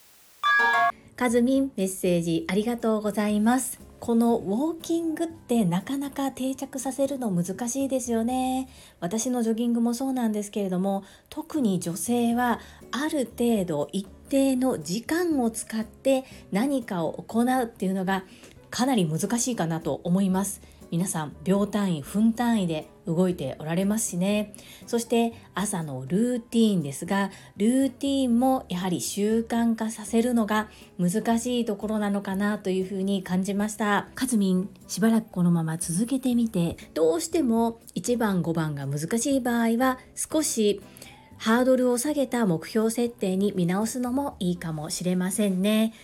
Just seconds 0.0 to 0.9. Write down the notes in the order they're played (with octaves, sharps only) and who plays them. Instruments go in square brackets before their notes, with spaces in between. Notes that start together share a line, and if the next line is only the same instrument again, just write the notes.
[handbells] D6 G#6
[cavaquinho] A#4 G5
[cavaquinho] F5 [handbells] C#6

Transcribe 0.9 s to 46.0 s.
カズミンメッセージありがとうございます。このウォーキングってなかなか定着させるの難しいですよね。私のジョギングもそうなんですけれども特に女性はある程度一定の時間を使って何かを行うっていうのがかなり難しいかなと思います。皆さん秒単位分単位で動いておられますしね。そして朝のルーティーンですがルーティーンもやはり習慣化させるのが難しいところなのかなというふうに感じました。かずみんしばらくこのまま続けてみてどうしても1番5番が難しい場合は少し ハードルを下げた目標設定に見直すのもいいかもしれませんね。